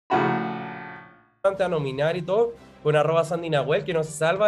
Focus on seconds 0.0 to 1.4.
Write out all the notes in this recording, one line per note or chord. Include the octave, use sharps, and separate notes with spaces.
A#1 A2 C#3 F#4 A#5 B5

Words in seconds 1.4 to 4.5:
antes a nominar y todo con arroba Sandy Nahuel, que nos salva